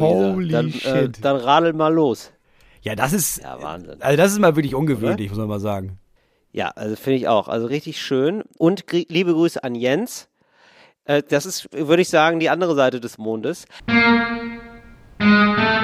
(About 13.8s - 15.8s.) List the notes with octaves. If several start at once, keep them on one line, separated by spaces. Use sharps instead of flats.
A#3
G#3
A3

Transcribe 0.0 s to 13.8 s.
Holy dann, äh, shit. Äh, dann radel mal los. Ja, das ist. Ja, Wahnsinn. Also, das ist mal wirklich ungewöhnlich, Oder? muss man mal sagen. Ja, also finde ich auch. Also richtig schön. Und liebe Grüße an Jens. Äh, das ist, würde ich sagen, die andere Seite des Mondes.